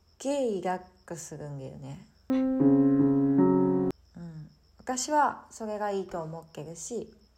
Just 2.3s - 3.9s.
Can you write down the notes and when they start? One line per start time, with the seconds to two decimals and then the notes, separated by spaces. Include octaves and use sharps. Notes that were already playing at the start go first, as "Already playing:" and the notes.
Already playing: C4
2.60 C#3
2.99 C#3
3.38 F#3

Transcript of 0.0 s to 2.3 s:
げえイラッとするんだよね。